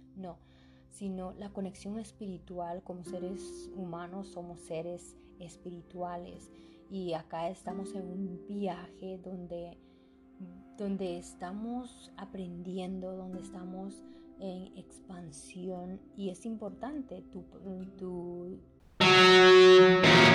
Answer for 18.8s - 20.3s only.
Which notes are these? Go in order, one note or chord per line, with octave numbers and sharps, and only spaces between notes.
F#3
A#2 C#4